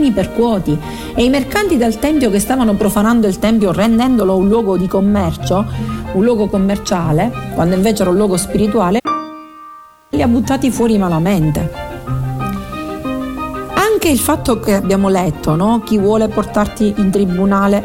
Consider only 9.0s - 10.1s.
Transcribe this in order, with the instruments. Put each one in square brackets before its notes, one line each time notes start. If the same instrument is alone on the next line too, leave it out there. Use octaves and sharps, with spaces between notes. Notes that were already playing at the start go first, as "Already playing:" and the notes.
[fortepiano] D#4 D6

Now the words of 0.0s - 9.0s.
mi percuoti. E i mercanti del Tempio che stavano profanando il Tempio rendendolo un luogo di commercio, un luogo commerciale, quando invece era un luogo spirituale,